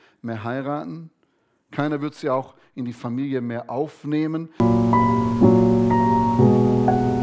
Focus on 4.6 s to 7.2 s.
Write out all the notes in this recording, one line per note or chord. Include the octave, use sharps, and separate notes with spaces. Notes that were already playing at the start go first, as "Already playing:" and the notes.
Already playing: A#2 F#3 B5
B5
A#2 F#3
A#5
B2 G#3
F#5